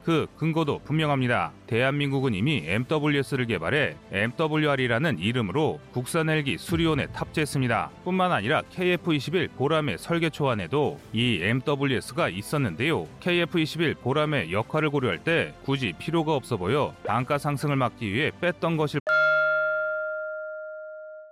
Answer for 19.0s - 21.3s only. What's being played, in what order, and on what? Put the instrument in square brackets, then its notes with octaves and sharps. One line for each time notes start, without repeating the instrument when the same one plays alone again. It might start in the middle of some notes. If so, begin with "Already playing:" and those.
[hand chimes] D#5 F6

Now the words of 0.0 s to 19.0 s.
그 근거도 분명합니다. 대한민국은 이미 MWS를 개발해 MWR이라는 이름으로 국산 헬기 수리온에 탑재했습니다. 뿐만 아니라 KF-21 보 람의 설계 초안에도 이 MWS가 있었는데요. KF-21 보람의 역할을 고려할 때 굳이 필요가 없어 보여 단가 상승을 막기 위해 뺐던 것일